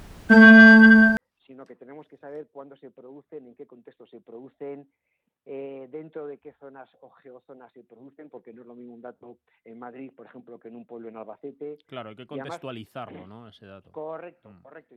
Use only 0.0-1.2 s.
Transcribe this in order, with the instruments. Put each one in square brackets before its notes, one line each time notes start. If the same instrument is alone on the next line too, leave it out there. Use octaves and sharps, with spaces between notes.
[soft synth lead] A3 [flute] G6